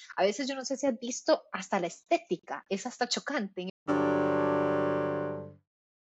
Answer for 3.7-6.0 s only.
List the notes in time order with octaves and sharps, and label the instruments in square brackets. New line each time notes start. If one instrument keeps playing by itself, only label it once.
[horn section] G2 D3 F#3 D4 C5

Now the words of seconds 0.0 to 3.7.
A veces yo no sé si has visto hasta la estética, es hasta chocante, en